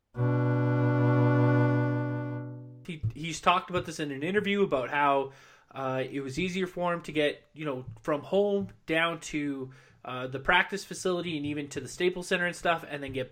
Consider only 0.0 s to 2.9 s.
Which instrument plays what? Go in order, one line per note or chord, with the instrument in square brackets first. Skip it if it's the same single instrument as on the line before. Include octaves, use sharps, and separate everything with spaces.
[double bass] B2 D4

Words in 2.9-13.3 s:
He he's talked about this in an interview about how uh, it was easier for him to get you know from home down to uh, the practice facility and even to the Staples Center and stuff, and then get